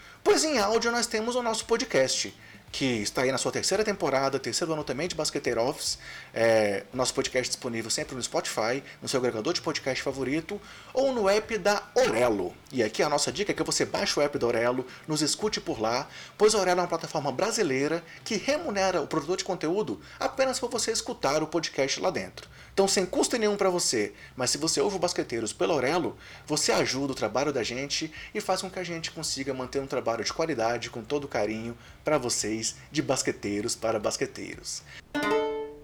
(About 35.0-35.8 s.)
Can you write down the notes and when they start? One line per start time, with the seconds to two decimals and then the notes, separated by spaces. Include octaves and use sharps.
35.15 D4
35.23 G#3
35.31 A4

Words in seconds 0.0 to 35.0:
pois em áudio nós temos o nosso podcast que está aí na sua terceira temporada, terceiro ano também de Basqueteiro Office. É, nosso podcast disponível sempre no Spotify, no seu agregador de podcast favorito, ou no app da Orelo. E aqui a nossa dica é que você baixe o app da Orelo, nos escute por lá, pois a Orelo é uma plataforma brasileira que remunera o produtor de conteúdo apenas por você escutar o podcast lá dentro. Então, sem custo nenhum para você, mas se você ouve o Basqueteiros pelo Aurelo, você ajuda o trabalho da gente e faz com que a gente consiga manter um trabalho de qualidade com todo carinho para vocês, de basqueteiros para basqueteiros.